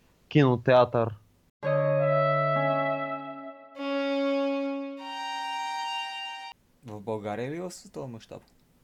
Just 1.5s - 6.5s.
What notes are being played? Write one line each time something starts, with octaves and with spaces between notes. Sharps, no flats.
D3 C#5 D#5
E5
C#4
C#4
G5 A#5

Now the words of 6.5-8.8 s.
В България или в световен мащаб?